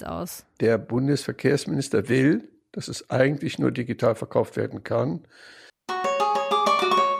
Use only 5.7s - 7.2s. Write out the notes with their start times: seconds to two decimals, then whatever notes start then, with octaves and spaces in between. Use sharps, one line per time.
5.89 F#4 C#6
6.04 C#5
6.20 G#4
6.35 C#5
6.51 G#4 D6
6.66 D5 C#6
6.79 F#4 D6
6.91 C#6
6.97 C#5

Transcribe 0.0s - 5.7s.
aus? Der Bundesverkehrsminister will, dass es eigentlich nur digital verkauft werden kann.